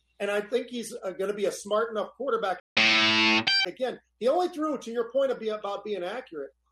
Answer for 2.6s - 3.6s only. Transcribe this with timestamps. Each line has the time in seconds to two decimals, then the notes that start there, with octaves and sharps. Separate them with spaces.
2.78 A2
3.48 G5